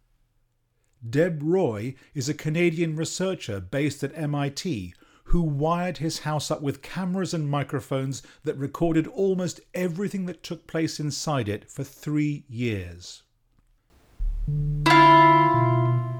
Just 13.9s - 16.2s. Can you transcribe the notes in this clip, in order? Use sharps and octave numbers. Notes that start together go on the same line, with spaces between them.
D1
D3
E4 F4
B2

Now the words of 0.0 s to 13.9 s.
Deb Roy is a Canadian researcher based at MIT who wired his house up with cameras and microphones that recorded almost everything that took place inside it for three years.